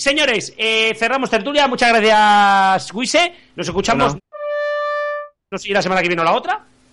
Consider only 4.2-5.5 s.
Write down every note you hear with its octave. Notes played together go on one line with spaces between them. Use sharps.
D5